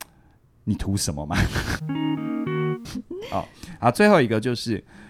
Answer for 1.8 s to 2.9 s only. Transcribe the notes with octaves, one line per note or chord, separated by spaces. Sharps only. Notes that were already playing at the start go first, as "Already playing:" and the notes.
Already playing: D#3
C#4
D#4
A#3 D#4
D#3 F#4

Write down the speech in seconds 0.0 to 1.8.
你图什么嘛？